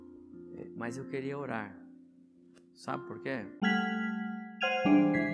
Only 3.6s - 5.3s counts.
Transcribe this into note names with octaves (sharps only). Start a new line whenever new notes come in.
G3 A3 F#5 F6 G#6 B6
C5 F#5 F6 G#6 D#7 F7
E3 G3 G#3 D4 C5 D5
E3 G#6 B6 C7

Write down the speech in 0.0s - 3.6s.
mas eu queria orar. Sabe por quê?